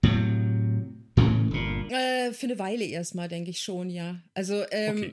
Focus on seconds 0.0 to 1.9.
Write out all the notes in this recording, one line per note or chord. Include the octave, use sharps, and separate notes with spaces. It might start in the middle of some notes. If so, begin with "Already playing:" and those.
A2 C3 F#3
A2 C#3 E3 A3
G1 A#2